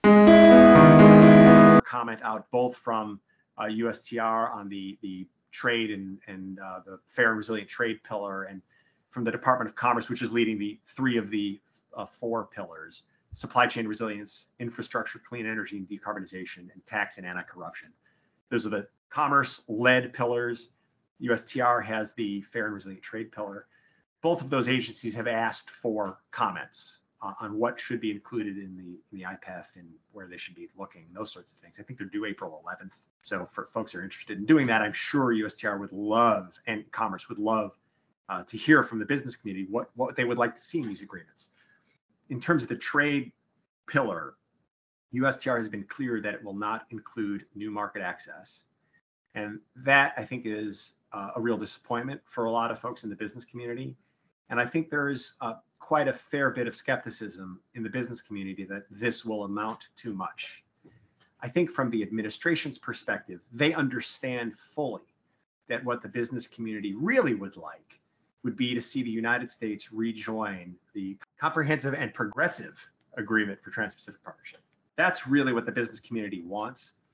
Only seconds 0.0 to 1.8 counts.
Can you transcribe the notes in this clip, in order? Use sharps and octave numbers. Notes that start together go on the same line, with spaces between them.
G#3
E4
B3
D#3
G#3
E4
B3